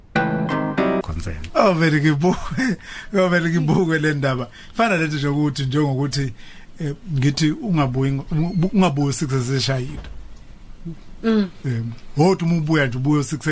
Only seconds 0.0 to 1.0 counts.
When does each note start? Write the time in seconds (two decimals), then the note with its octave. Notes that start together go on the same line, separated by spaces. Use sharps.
0.16 C#2 A2 E3 B4 G5
0.49 G#2 C3 D#3 C6
0.77 C3 F#3 G3 C4 D#4 E4